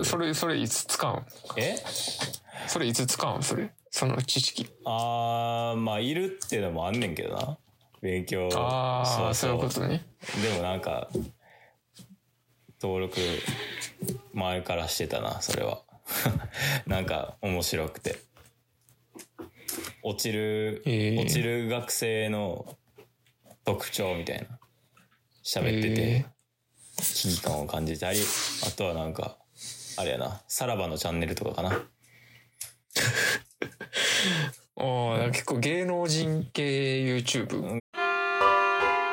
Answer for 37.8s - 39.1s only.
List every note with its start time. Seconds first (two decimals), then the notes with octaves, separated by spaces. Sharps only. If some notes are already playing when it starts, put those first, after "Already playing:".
37.95 F4 G4
38.41 B4 D5 D6
38.80 G#4 B4 F5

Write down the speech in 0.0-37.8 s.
それ、それいつ使うん？え？それいつ使うん？それ。その知識。あー、まあ、いるっていうのもあんねんけどな。勉強。ああ、そういうことね。でもなんか、登録、前からしてたな、それは。なんか、面白くて。落ちる、へー落ちる学生の特徴みたいな。喋っててへ、危機感を感じたり、あとはなんか、あれやな、さらばのチャンネルとかかな。ああ、結構芸能人系 YouTube。